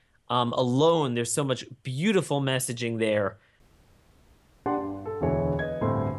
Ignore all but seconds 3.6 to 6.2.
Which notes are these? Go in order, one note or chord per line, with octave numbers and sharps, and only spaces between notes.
D4 G4 D5 F#5 A5 C6
G2
A4
E1 D2 B2 E3 C#5
B4 D#5 G#6
G1 D2 A2 C4 C6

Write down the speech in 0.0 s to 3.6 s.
um, alone. There's so much beautiful messaging there.